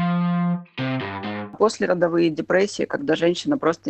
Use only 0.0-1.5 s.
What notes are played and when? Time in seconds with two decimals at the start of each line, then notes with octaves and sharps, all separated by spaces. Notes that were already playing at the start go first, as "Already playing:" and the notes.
Already playing: F3
0.79 C3
1.01 G2
1.24 G#2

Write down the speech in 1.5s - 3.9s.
после родовые депрессии, когда женщина просто